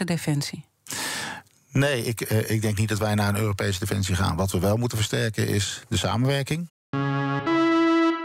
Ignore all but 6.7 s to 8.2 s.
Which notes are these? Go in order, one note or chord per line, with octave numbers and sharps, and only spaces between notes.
C#3
E4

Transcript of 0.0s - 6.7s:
defensie. Nee, ik, uh, ik denk niet dat wij naar een Europese defensie gaan. Wat we wel moeten versterken is de samenwerking.